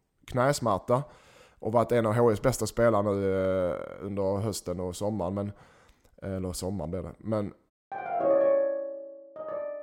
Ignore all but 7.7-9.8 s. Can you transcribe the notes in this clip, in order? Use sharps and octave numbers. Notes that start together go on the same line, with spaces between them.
G5
F#5
F5
E5
C#4 E4 G4 C5 C#5 D#5
D5
C#5
D5
D#5
D5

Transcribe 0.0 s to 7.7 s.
knäsmärta och varit en av HIs bästa spelare nu eh, under hösten och sommaren. Men, eller sommaren blev det. Men